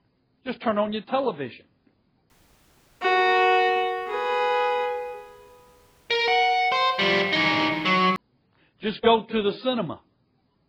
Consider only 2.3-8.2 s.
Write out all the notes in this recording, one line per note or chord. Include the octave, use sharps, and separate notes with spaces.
F#4 A#4
G#4 B4
A#4
F#5
C5
F3 G3
E3 D#4
F#3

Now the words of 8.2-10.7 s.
Just go to the cinema.